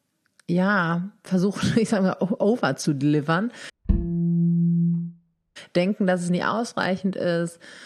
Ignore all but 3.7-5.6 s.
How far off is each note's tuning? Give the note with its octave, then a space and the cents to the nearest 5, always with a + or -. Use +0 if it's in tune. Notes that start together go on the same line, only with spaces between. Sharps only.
F3 -45